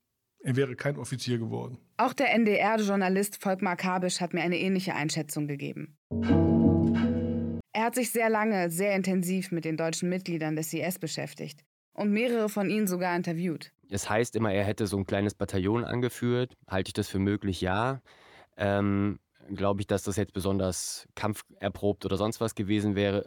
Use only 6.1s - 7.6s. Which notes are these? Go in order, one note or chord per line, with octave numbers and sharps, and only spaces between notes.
F#1
F#2 E3
F#1
F#2 E3
F#1
E3 B3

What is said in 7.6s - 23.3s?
Er hat sich sehr lange, sehr intensiv mit den deutschen Mitgliedern des IS beschäftigt und mehrere von ihnen sogar interviewt. Es heißt immer, er hätte so ein kleines Bataillon angeführt. Halte ich das für möglich? Ja. Ähm, Glaube ich, dass das jetzt besonders kampferprobt oder sonst was gewesen wäre?